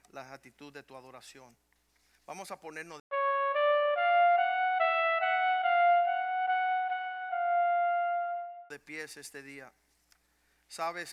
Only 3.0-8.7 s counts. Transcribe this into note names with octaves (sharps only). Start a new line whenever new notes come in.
C#5
D5
F5
F#5
E5
F#5
F5
F#5
F#5
F#5
F5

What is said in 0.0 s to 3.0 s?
la actitud de tu adoración. Vamos a ponernos